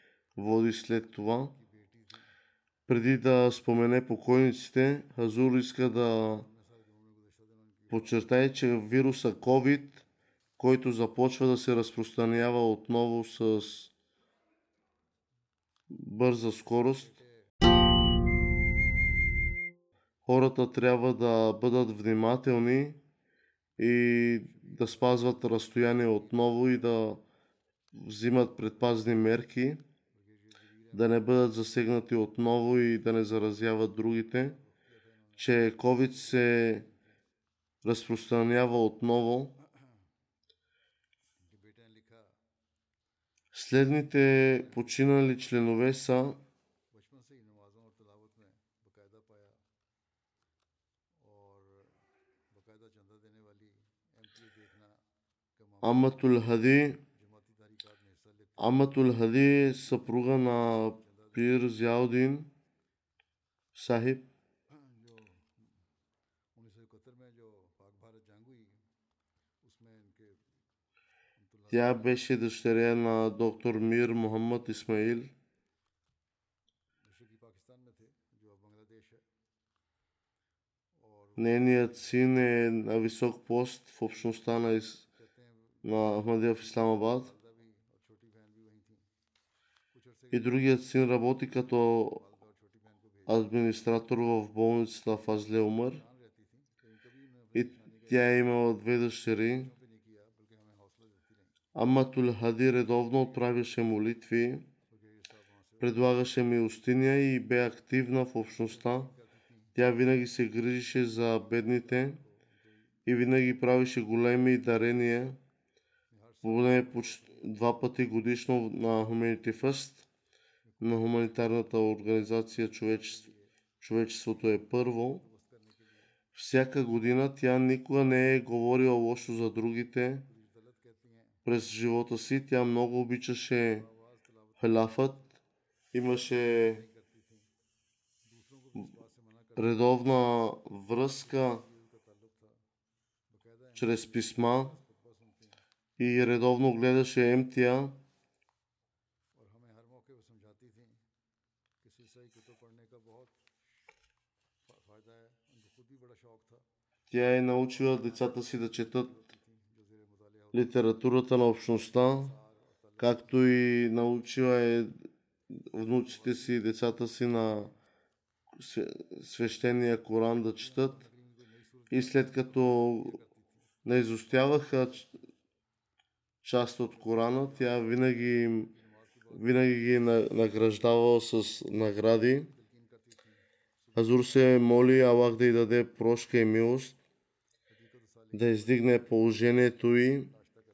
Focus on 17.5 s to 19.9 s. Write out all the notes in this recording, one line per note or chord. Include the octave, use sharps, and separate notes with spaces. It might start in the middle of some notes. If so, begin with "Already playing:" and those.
D1 B1 F3 A#3 G4 F#7
C7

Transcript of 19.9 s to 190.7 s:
Хората трябва да бъдат внимателни и да спазват разстояние отново и да взимат предпазни мерки, да не бъдат засегнати отново и да не заразяват другите, че COVID се разпространява отново. Следните починали членове са Аматул Хади Аматул Хади съпруга на Пир Зяудин Сахиб Тя беше дъщеря на доктор Мир Мухаммад Исмаил. Нейният син е на висок пост в общността на, Ис... на Ахмадия в Исламабад. И другият син работи като администратор в болницата в Азле Умър. И тя е имала две дъщери. Аматул Хади редовно отправяше молитви, предлагаше милостиня и бе активна в общността. Тя винаги се грижише за бедните и винаги правише големи дарения, поне два пъти годишно на Humanity First, на хуманитарната организация Човечество. Човечеството е първо. Всяка година тя никога не е говорила лошо за другите, през живота си. Тя много обичаше халафът. Имаше редовна връзка чрез писма и редовно гледаше Емтия. Тя е научила децата си да четат литературата на общността, както и научила е внуците си, децата си на свещения Коран да четат. И след като не изостяваха част от Корана, тя винаги, винаги ги на- награждавала с награди. Азур се моли Аллах да й даде прошка и милост, да издигне положението й